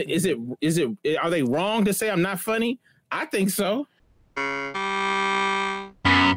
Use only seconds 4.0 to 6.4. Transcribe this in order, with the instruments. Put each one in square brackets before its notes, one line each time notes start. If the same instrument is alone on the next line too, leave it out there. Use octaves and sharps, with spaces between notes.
[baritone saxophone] C#3
G3
[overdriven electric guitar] F#2 [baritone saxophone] B3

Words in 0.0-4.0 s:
is it is it are they wrong to say I'm not funny? I think so.